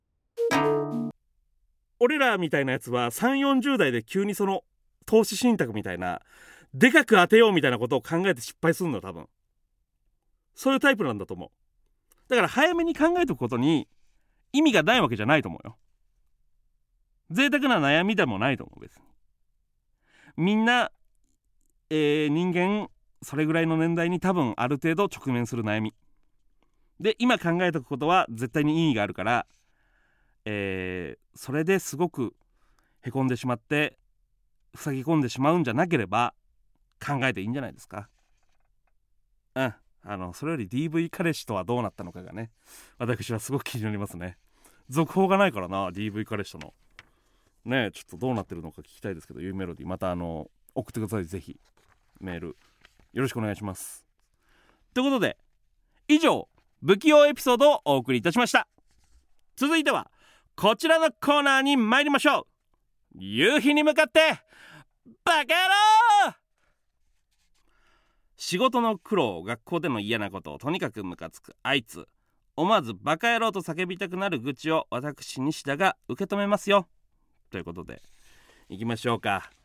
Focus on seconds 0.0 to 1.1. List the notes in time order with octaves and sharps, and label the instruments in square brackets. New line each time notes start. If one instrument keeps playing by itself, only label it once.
[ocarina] A#4
[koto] D3 D#4 E4 [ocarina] C#4
[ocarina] A4
A#3